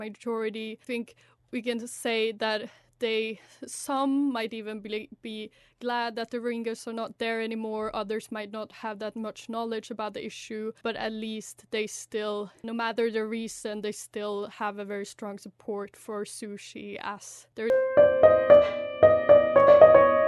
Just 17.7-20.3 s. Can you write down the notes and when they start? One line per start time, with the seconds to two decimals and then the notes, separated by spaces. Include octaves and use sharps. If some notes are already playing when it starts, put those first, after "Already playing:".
Already playing: C5
17.97 D5
18.23 D#5
18.50 D5
19.03 D#5
19.29 D5
19.56 C#5
19.68 D5
19.81 D#5
19.95 C#5